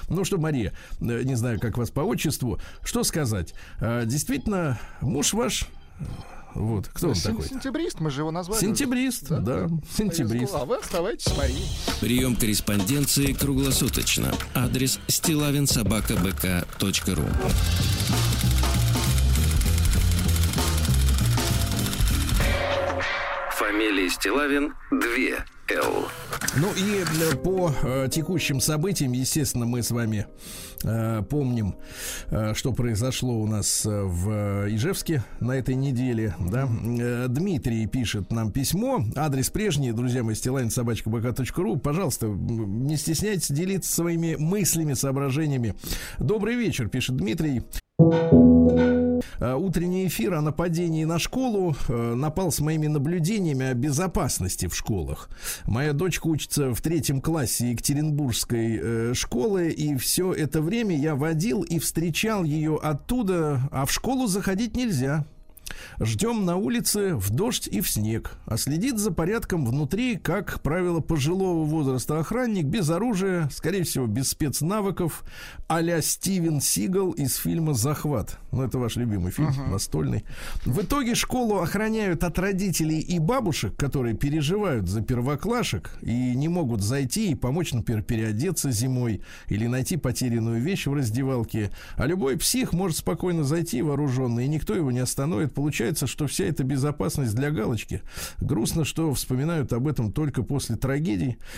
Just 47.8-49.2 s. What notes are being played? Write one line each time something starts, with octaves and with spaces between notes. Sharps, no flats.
E3
E2
B3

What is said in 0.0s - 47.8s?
Ну что, Мария, э, не знаю, как вас по отчеству, что сказать? Э, Действительно, муж ваш, вот, кто он такой? Сентябрист, мы же его назвали. Сентябрист, да, сентябрист. А вы оставайтесь с Марией. Прием корреспонденции круглосуточно. Адрес стилавинсобакабк.ру Фамилия Стилавин 2 Л. Ну и по э, текущим событиям, естественно, мы с вами помним, э, что произошло у нас э, в Ижевске на этой неделе. Да? Э, Дмитрий пишет нам письмо. Адрес прежний, друзья мои, стилайн.собачка.бк.ру. Пожалуйста, м, не стесняйтесь делиться своими мыслями, соображениями. Добрый вечер, пишет Дмитрий.